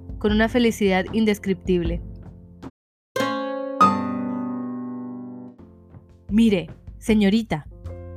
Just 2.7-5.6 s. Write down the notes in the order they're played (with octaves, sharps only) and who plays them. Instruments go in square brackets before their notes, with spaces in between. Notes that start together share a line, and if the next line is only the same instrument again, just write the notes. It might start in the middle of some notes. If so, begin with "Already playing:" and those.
[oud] C#4 C5
[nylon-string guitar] G2 B2 A5 [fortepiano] D#6